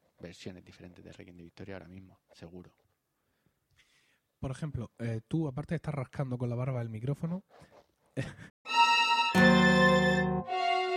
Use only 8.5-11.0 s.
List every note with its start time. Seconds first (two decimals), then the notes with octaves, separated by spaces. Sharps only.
8.70 A#5 E6
9.35 D#2 F#3 C5 A6
10.49 F#4 F5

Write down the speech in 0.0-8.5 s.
versiones diferentes de Requiem de Victoria ahora mismo, seguro. Por ejemplo, eh, tú, aparte de estar rascando con la barba el micrófono,